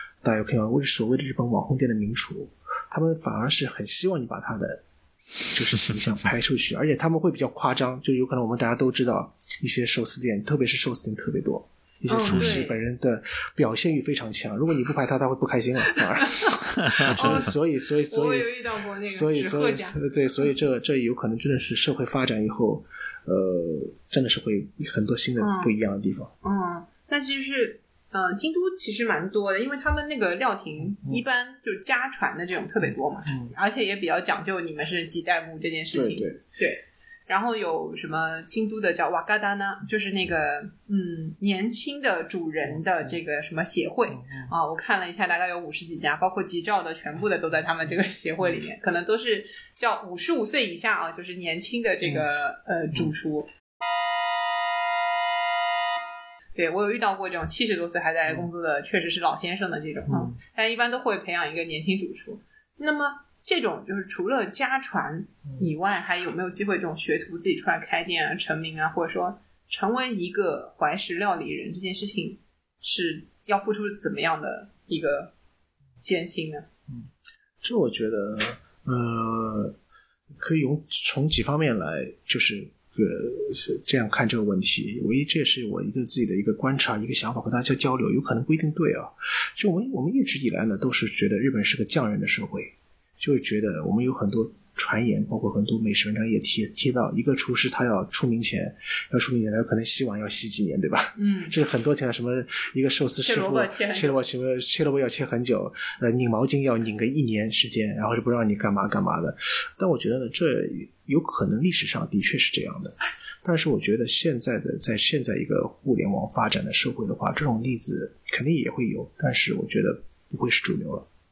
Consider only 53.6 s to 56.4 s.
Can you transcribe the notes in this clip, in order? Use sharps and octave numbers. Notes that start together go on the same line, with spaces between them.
F5 A#5 B5 D#6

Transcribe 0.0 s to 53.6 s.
大家有看到，为所谓的日本网红店的名厨，他们反而是很希望你把他的就是形象拍出去， 而且他们会比较夸张，就有可能我们大家都知道，一些寿司店，特别是寿司店特别多。一些嗯厨师本人的表现欲非常强，如果你不拍他，他会不开心了。反而， 所以所以所以所以所以纸鹤家，对，所以这这有可能真的是社会发展以后，呃，真的是会很多新的嗯不一样的地方。嗯，但其实是，呃，京都其实蛮多的，因为他们那个料亭一般就是家传的这种特别多嘛，嗯。而且也比较讲究你们是几代目这件事情。对对，对。然后有什么京都的叫瓦嘎达呢，就是那个嗯年轻的主人的这个什么协会嗯啊，我看了一下，大概有五十几家，包括吉兆的全部的都在他们这个协会里面，可能都是叫五十五岁以下啊，就是年轻的这个、呃主厨。